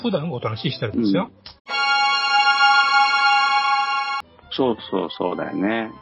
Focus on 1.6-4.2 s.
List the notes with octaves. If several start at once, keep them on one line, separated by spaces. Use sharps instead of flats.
G#5 C#6 F6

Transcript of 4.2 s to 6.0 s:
そうそうそうだよね。